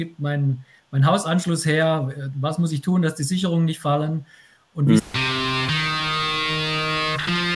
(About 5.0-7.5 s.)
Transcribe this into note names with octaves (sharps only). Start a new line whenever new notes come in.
C3
D#3
F3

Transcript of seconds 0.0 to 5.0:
gibt mein, mein Hausanschluss her, was muss ich tun, dass die Sicherungen nicht fallen und wie hm.